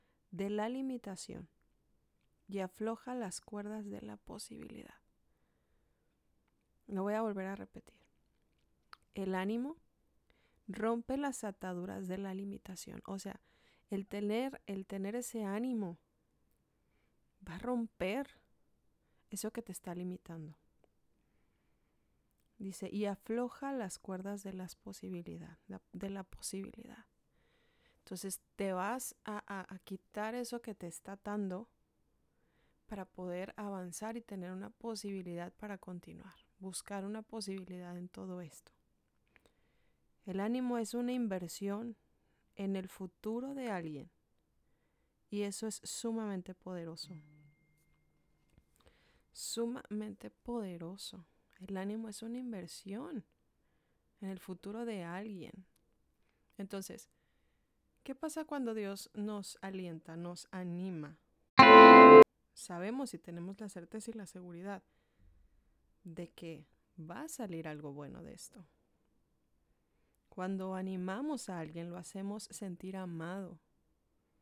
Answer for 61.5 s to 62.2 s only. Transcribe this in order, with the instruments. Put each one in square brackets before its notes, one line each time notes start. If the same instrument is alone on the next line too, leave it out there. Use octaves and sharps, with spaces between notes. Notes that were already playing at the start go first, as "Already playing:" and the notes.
[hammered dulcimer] A2 [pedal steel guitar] C4 F4 B4
[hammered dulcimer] B2
D3
C3
D3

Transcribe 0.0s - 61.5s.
de la limitación y afloja las cuerdas de la posibilidad. Lo voy a volver a repetir. El ánimo rompe las ataduras de la limitación. O sea, el tener, el tener ese ánimo va a romper eso que te está limitando. Dice, y afloja las cuerdas de las posibilidades, de la posibilidad. Entonces te vas a, a quitar eso que te está atando para poder avanzar y tener una posibilidad para continuar buscar una posibilidad en todo esto. El ánimo es una inversión en el futuro de alguien. Y eso es sumamente poderoso. Sumamente poderoso. El ánimo es una inversión en el futuro de alguien. Entonces, ¿qué pasa cuando Dios nos alienta, nos anima?